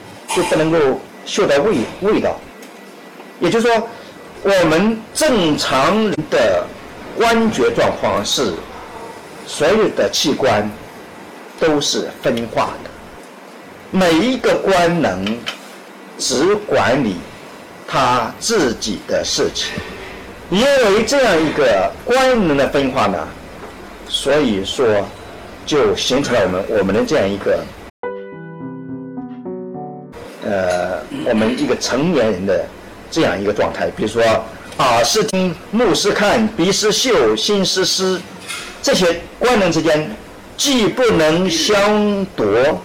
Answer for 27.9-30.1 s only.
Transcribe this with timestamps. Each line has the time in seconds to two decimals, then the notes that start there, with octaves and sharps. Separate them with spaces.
28.03 G3 B4
28.32 E3
28.60 C3
28.89 C3
29.17 B3
29.45 F#3
29.74 D3